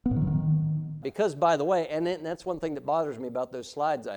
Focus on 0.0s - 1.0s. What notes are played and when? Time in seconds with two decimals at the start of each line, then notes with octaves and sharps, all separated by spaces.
0.06 B3
0.11 A2
0.16 D#3
0.22 F#3
0.27 D#3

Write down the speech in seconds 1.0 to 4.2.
Because, by the way, and that's one thing that bothers me about those slides I